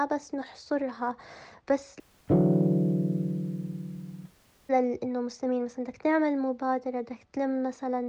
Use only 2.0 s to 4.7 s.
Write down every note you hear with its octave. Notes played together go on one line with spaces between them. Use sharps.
D3 E3 F#3